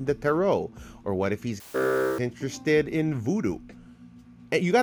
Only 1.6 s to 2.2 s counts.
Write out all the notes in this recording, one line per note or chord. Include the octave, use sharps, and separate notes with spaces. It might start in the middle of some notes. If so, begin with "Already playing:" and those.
C2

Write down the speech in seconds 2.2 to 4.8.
interested in voodoo? You got